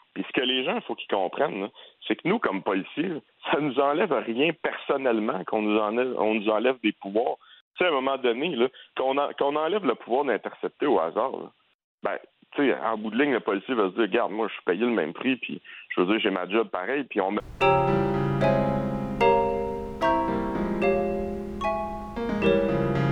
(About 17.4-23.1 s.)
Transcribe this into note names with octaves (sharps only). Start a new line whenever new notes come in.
C#3 F3 G4 C#5 G5 A#5 E6
E3 G3
C#3
G#3 C4 C#5 E5 G#5
G4 A#4 C#5 F5 A#5
C4 E4 E5 A#5 C#6 G6
G3 A#3
F3 G#3
G4 C#5 F5
E5 G#5 C#6
A#3
G#3
E3 G3 G4 A#4 C#5
C#3 F3
C#3 F3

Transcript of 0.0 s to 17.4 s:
Puis ce que les gens, il faut qu'ils comprennent, là, c'est que nous, comme policiers, ça nous enlève rien personnellement qu'on nous enlève, on nous enlève des pouvoirs. Tu sais, à un moment donné, là, qu'on, en- qu'on enlève le pouvoir d'intercepter au hasard, là, ben, tu sais, en bout de ligne, le policier va se dire, regarde, moi, je suis payé le même prix, puis je veux dire, j'ai ma job pareil, puis on me